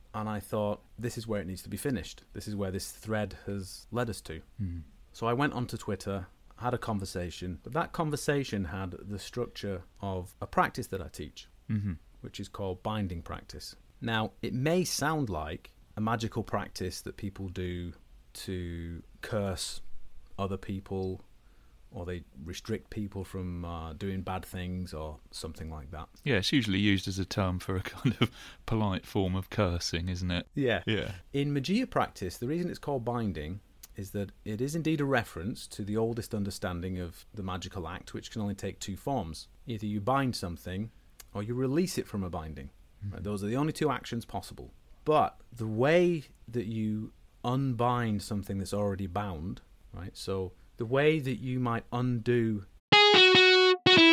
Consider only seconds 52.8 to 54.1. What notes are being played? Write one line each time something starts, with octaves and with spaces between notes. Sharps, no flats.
G#4
F#4
F#4
F#4
E4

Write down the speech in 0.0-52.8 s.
and I thought this is where it needs to be finished. This is where this thread has led us to. Mm. So I went onto Twitter, had a conversation, but that conversation had the structure of a practice that I teach, hmm which is called binding practice. Now, it may sound like a magical practice that people do to curse other people or they restrict people from uh, doing bad things or something like that. Yeah, it's usually used as a term for a kind of polite form of cursing, isn't it? Yeah. Yeah. In Magia practice, the reason it's called binding is that it is indeed a reference to the oldest understanding of the magical act, which can only take two forms. Either you bind something or you release it from a binding. Right? Those are the only two actions possible. But the way that you unbind something that's already bound, right? So the way that you might undo